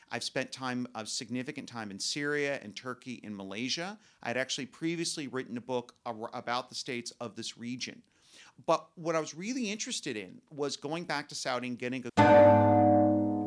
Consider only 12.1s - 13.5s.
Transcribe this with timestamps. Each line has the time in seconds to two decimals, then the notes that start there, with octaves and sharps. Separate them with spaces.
12.17 G#2 B3 D4